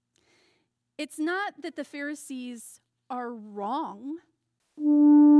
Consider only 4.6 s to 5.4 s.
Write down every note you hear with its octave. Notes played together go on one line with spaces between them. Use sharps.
D4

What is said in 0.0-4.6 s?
It's not that the Pharisees are wrong